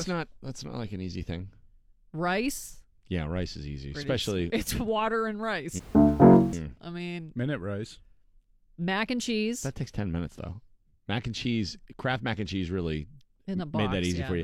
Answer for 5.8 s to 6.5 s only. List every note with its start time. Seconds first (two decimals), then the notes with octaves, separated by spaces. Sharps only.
5.95 D2
6.20 C#3 F#3 A#3 E4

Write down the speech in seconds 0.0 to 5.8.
that's not that's not like an easy thing. Rice. Yeah, rice is easy, pretty- especially it's water and rice.